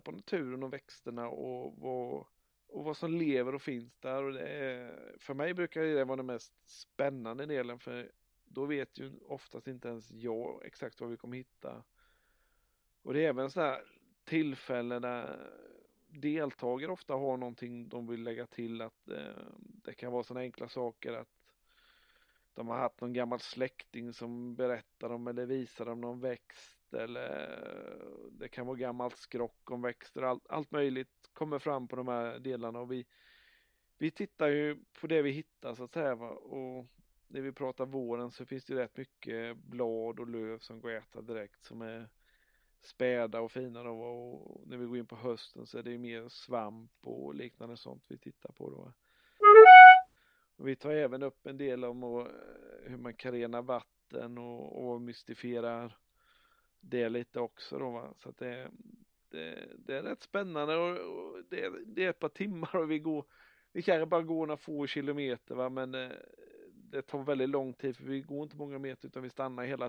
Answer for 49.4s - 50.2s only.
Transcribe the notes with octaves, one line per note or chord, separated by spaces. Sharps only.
G#4
A4
F#5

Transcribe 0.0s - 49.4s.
på naturen och växterna och vad, och vad som lever och finns där. Och det är, för mig brukar det vara den mest spännande delen för då vet ju oftast inte ens jag exakt vad vi kommer hitta. Och det är även sådana här tillfällen där deltagare ofta har någonting de vill lägga till att eh, det kan vara sådana enkla saker att de har haft någon gammal släkting som berättar om eller visar om någon växt eller det kan vara gammalt skrock om växter. Allt, allt möjligt kommer fram på de här delarna och vi, vi tittar ju på det vi hittar så att säga och när vi pratar våren så finns det ju rätt mycket blad och löv som går att äta direkt som är späda och fina då och när vi går in på hösten så är det mer svamp och liknande sånt vi tittar på då.